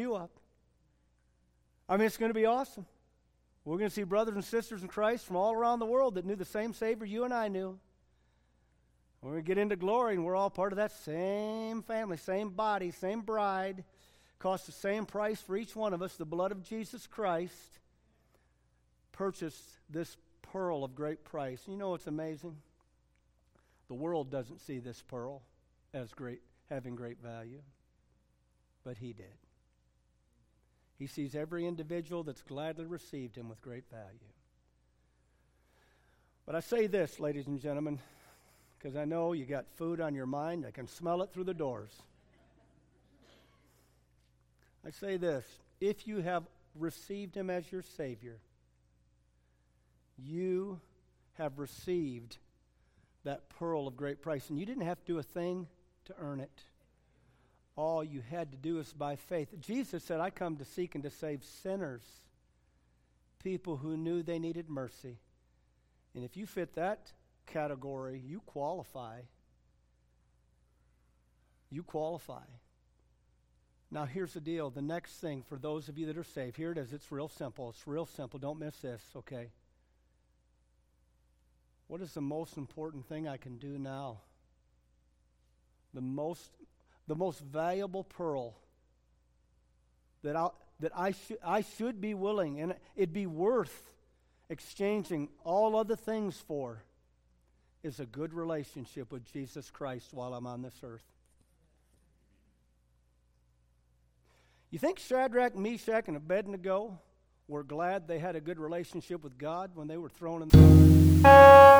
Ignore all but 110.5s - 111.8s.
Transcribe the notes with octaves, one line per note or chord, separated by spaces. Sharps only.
F2 D#3
C#4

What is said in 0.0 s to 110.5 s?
you up. I mean, it's going to be awesome. We're going to see brothers and sisters in Christ from all around the world that knew the same Savior you and I knew. When we get into glory and we're all part of that same family, same body, same bride, cost the same price for each one of us, the blood of Jesus Christ purchased this pearl of great price. You know what's amazing? The world doesn't see this pearl as great, having great value, but he did. He sees every individual that's gladly received him with great value. But I say this, ladies and gentlemen, because I know you got food on your mind. I can smell it through the doors. I say this if you have received him as your Savior, you have received that pearl of great price. And you didn't have to do a thing to earn it. All you had to do is by faith. Jesus said, I come to seek and to save sinners, people who knew they needed mercy. And if you fit that category, you qualify. You qualify. Now, here's the deal. The next thing for those of you that are saved, here it is. It's real simple. It's real simple. Don't miss this, okay? What is the most important thing I can do now? The most, the most valuable pearl that, i that I, sh- I should be willing and it'd be worth exchanging all other things for is a good relationship with Jesus Christ while I'm on this earth. You think Shadrach, Meshach, and Abednego were glad they had a good relationship with God when they were thrown in